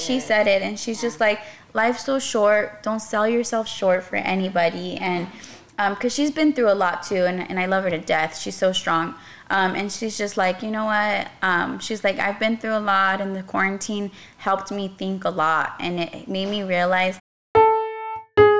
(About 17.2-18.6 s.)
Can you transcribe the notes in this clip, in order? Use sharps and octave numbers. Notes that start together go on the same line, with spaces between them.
A4
G#4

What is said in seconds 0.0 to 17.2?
she is. said it. And she's just like life's so short. Don't sell yourself short for anybody. And because she's been through a lot too. And, and i love her to death. She's so strong. Um, and she's just like you know what? Um, she's like i've been through a lot. And the quarantine helped me think a lot. And it made me realize